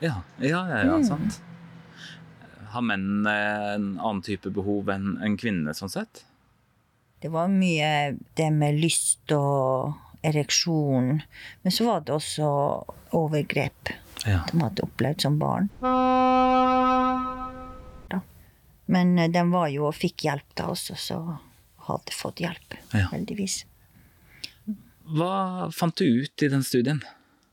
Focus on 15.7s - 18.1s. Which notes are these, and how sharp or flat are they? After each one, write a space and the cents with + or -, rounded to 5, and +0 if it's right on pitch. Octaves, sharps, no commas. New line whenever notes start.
C4 -40